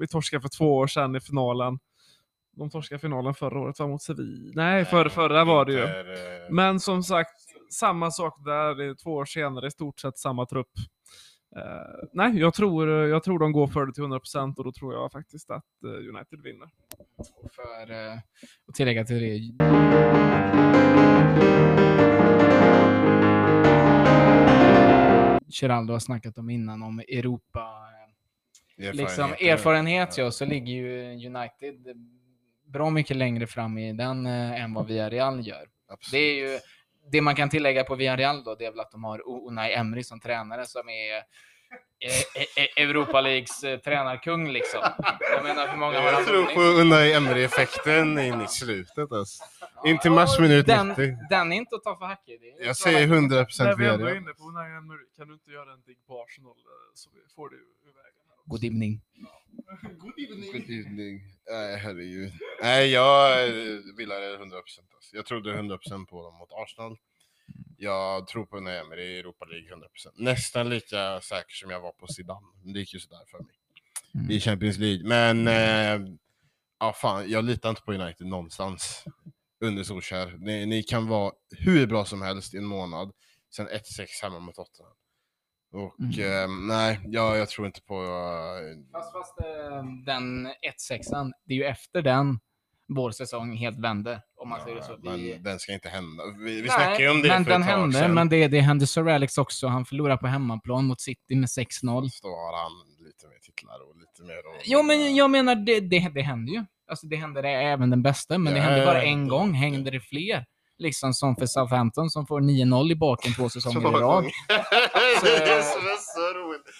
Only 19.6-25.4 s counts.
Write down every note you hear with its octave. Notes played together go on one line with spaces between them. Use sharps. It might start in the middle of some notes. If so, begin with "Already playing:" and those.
Already playing: D#2 A#3 D4
D3 G#3
D#2 A#3 D4
D3 G#3
G2
D3 G#3
G2 C4
D3 G#3
D#2
D#3 G3
D#2 A#3
D#3 G3
G#2 A#3 D4
A#3
F3 G#3
A#3
G#2 D4
C4
F3 G#3 A#3
C4
G#2
D#3 G#3
G#2
D#3 G#3
D2 A#3 D4
D3 G#3
D2 C4 D#4
C4
D3 G#3
A#3
C2 C4
D4 F4
A#2 G3
D4 F4
C2 D4 F4
A#2 G3